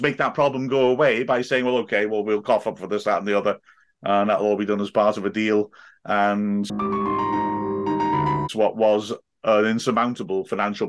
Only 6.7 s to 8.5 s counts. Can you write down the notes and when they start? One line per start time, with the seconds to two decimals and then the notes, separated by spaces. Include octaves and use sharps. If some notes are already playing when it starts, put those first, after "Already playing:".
Already playing: G#1 G#2
6.79 G3 D6
6.92 C#6
7.06 G#2 C6
7.19 A#5
7.33 G#2 A#5
7.59 G3
7.86 D#3 A#5
8.00 A#5
8.13 D2 B5
8.26 B5